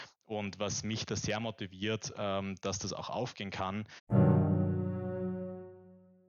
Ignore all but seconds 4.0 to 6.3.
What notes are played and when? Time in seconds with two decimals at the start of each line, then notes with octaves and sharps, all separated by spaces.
4.10 G2 B2 D#3 F#3
4.42 F#3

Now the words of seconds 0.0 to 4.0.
Und was mich da sehr motiviert, ähm, dass das auch aufgehen kann,